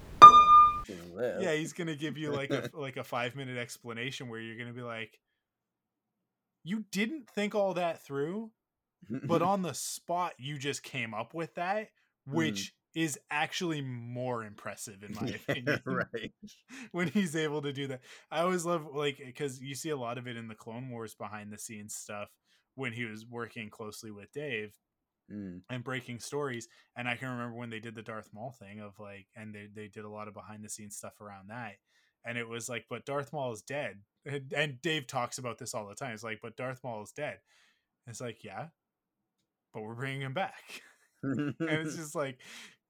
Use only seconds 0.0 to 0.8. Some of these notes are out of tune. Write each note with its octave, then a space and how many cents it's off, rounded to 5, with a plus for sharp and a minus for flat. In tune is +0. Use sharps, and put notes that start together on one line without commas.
D6 +45